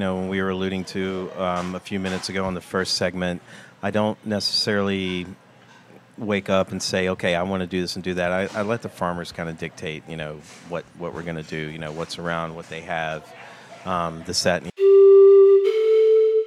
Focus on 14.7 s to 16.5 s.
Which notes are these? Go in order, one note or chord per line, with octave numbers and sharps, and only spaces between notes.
G4
A4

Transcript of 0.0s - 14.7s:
know, when we were alluding to um, a few minutes ago on the first segment, I don't necessarily wake up and say, okay, I want to do this and do that. I, I let the farmers kind of dictate, you know, what what we're going to do. You know, what's around, what they have, um, this, that, and